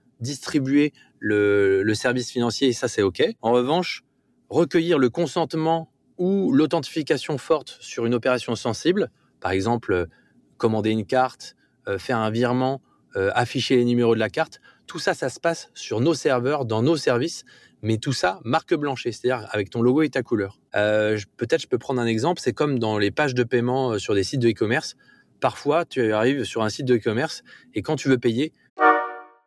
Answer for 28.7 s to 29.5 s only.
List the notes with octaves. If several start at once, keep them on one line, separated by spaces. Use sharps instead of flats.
D#4 F#4 A#4 D5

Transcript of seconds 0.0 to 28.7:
distribuer le, service financier, ça c'est ok. En revanche, recueillir le consentement ou l'authentification forte sur une opération sensible, par exemple commander une carte, faire un virement, afficher les numéros de la carte, tout ça, ça se passe sur nos serveurs, dans nos services, mais tout ça marque blanchée, c'est-à-dire avec ton logo et ta couleur. Euh, Peut-être je peux prendre un exemple, c'est comme dans les pages de paiement euh, sur des sites de e-commerce. Parfois, tu arrives sur un site de e-commerce et quand tu veux payer,